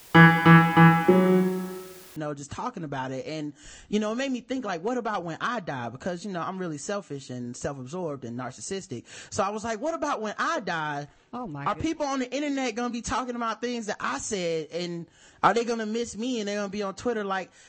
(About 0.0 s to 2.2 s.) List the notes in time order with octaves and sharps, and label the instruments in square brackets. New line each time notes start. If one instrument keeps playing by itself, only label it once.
[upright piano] E3
E3
E3
F#3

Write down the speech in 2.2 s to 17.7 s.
know, just talking about it. And, you know, it made me think like, what about when I die? Because, you know, I'm really selfish and self-absorbed and narcissistic. So I was like, what about when I die? Oh my god. Are goodness. people on the internet gonna be talking about things that I said and are they gonna miss me and they're gonna be on Twitter like,